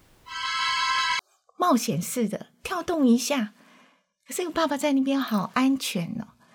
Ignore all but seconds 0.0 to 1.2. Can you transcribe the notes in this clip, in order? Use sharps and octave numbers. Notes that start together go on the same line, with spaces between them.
B5 C6 E6 G6 G#6 C#7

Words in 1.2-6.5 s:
冒险似的跳动一下，可是我爸爸在那边好安全哦，